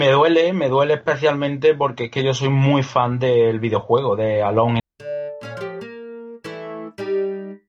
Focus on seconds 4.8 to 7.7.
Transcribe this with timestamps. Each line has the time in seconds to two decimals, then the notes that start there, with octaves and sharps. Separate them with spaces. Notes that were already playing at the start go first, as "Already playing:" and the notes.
5.00 D3
5.41 A#2 C#4 F5
5.57 F3 G4
5.81 A#3
6.44 E3 A3 E4
6.98 G3 D#4 G4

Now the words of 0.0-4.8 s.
me duele, me duele especialmente porque es que yo soy muy fan del videojuego de Alone